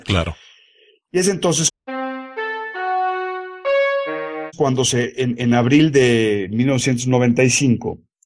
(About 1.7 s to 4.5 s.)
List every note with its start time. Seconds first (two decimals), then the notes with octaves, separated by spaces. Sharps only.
1.87 C4
2.36 A4
2.74 F#4
3.65 C#5
4.06 D#3